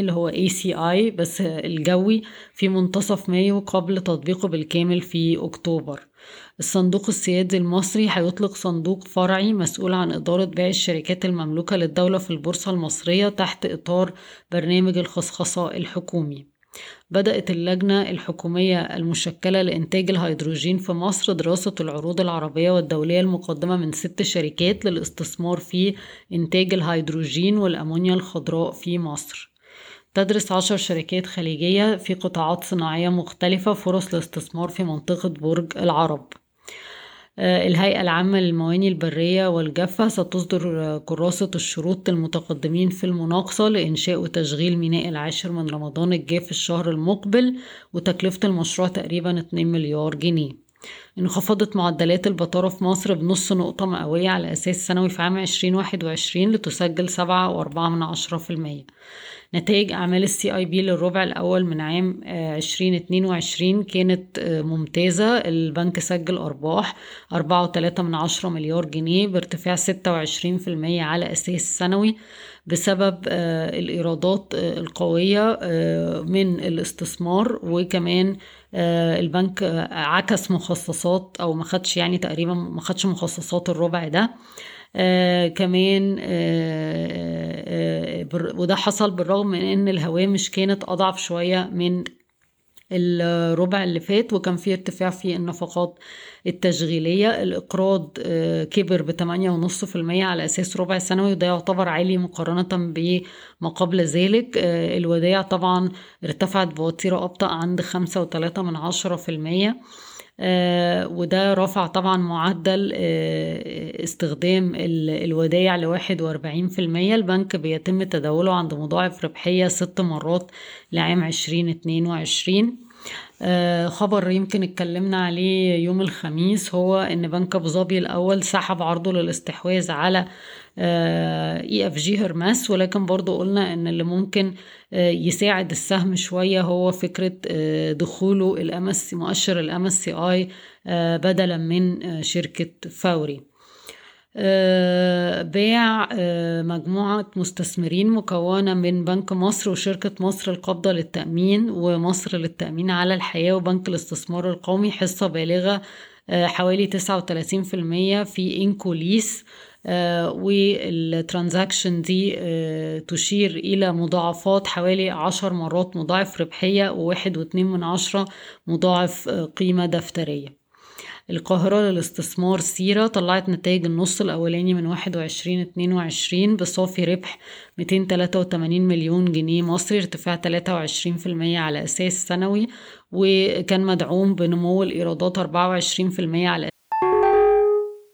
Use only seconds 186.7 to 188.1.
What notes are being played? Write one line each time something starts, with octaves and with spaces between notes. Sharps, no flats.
A5
F#4
G#4
G5
G#4